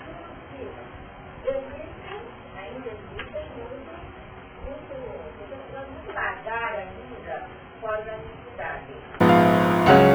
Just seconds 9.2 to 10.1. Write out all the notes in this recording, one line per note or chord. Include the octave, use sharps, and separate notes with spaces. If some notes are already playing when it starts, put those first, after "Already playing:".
Already playing: A#1 G#2 F3 B3
F5
C#2 C#3 F#3 C#4 F#5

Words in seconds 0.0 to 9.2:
possível. Existem, ainda existem muito, muito, muito, lagar ainda fora da universidade.